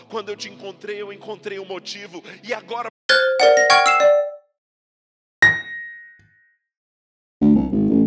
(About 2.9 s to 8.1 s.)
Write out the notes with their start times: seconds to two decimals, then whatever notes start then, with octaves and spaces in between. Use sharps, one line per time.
3.09 C5 F6 F#6 G#6 A6 G7
3.40 A#4 D5 F#5
3.57 A#6
3.70 F#5 G5 C#6 F6 G#6
3.86 E6 C7 E7
4.00 D5
5.42 A#6
7.41 D2
7.55 C2
7.71 G#1
7.89 A1